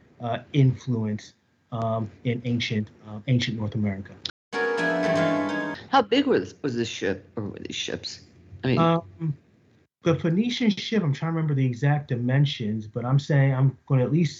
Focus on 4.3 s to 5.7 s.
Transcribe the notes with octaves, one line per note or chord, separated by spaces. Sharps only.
B3 C#4 F#4 G#4 A#4 D5
F3 B3 D4 E5 G#5
G2 E3 G3 A3
G#3 A3 C#4 C#5 F5
D#4 C#5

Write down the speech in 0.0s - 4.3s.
uh, influence um, in ancient uh, ancient North America.